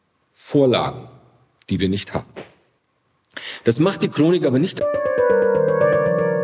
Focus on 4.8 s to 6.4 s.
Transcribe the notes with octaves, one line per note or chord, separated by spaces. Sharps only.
D5
C#5
C5
B4
G3 A#4
A#4
D#3 C5
C#5
C#3 D5
D5
F3 C#5
A#4